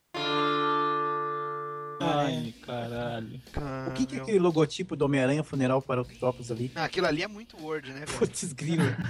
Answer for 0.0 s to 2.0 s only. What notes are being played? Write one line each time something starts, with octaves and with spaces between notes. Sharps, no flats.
D3 F4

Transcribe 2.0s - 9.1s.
Ai, caralho. O que, que é aquele logotipo do Homem-Aranha funeral para o Octopus ali? Ah, aquilo ali é muito Word, né, velho? Putz, grila.